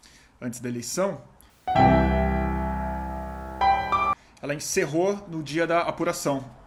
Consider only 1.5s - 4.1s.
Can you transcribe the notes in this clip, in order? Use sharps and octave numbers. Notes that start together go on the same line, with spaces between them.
F#5
C2 C3 E3 E5 G5
G5 B5
D6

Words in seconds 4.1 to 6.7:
ela encerrou no dia da apuração.